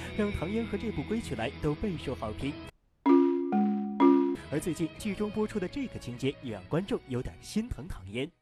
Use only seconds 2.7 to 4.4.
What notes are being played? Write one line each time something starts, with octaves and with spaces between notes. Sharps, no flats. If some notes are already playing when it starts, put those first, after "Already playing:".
C#4 F4
G#3
C#4 F4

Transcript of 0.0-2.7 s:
让唐嫣和这部《归去来》都备受好评。